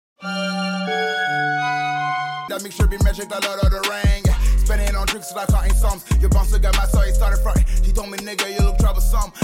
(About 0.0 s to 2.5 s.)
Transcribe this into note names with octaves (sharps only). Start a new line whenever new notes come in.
F#3 D5 G5 F6
A4 F#5 G#6
D3
B5 D#6
C6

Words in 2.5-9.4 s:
That make sure be magic a lot of the rain. Spending on drinks like counting sums. Your bouncer got my soul, he started front. He told me, me, nigga, you look troublesome.